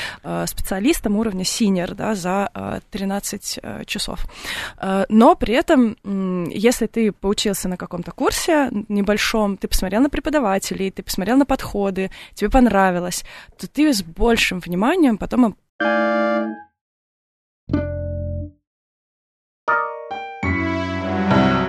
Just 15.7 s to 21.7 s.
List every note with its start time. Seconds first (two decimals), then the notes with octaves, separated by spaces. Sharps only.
15.80 A3 D#4 E4 D5 F5 G#5 G6
17.69 F1 D4
19.68 A#4 D5 D#5 C#6
20.11 G5
20.43 F#2 E4 C#6 B6 C#7
20.88 G2 F#3
21.31 C2